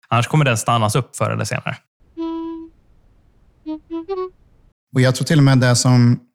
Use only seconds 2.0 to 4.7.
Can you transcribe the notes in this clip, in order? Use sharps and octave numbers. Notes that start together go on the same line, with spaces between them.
E4
D#4
E4
G4
F#4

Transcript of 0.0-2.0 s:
Annars kommer den stannas upp förr eller senare.